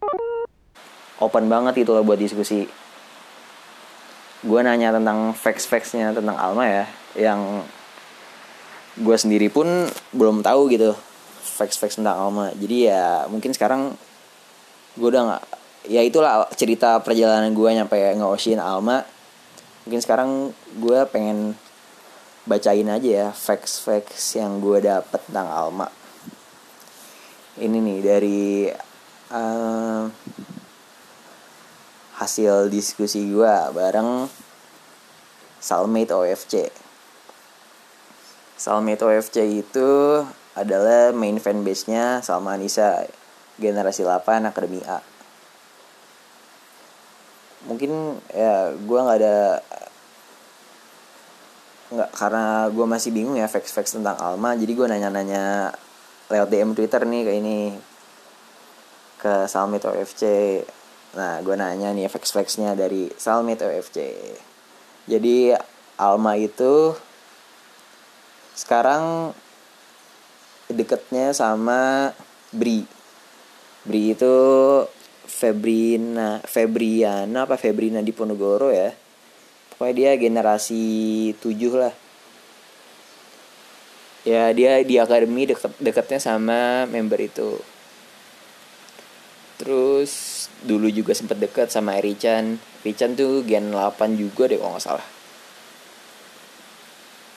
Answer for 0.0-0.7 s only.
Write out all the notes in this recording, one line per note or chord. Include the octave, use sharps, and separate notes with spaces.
G#4
D5
F#4
A#4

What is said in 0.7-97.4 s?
open banget gitu loh buat diskusi. Gue nanya tentang facts-factsnya tentang Alma ya yang gue sendiri pun belum tahu gitu facts-facts tentang Alma. Jadi ya mungkin sekarang gue udah nggak ya itulah cerita perjalanan gue nyampe nge Alma. Mungkin sekarang gue pengen bacain aja ya facts-facts yang gue dapet tentang Alma. Ini nih dari uh, hasil diskusi gue bareng Salmate OFC Salmate OFC itu adalah main fanbase-nya Salma Anissa generasi 8 Akademi A. Mungkin ya gue nggak ada nggak karena gue masih bingung ya facts-facts tentang Alma jadi gue nanya-nanya lewat DM Twitter nih kayak ini ke Salmit OFC nah gue nanya nih facts-factsnya dari Salmit OFC jadi Alma itu sekarang deketnya sama Bri Bri itu Febrina Febriana apa Febrina di Ponegoro ya. Pokoknya dia generasi 7 lah. Ya dia di akademi deket deketnya sama member itu. Terus dulu juga sempet deket sama Erichan. Erichan tuh gen 8 juga deh kalau nggak salah.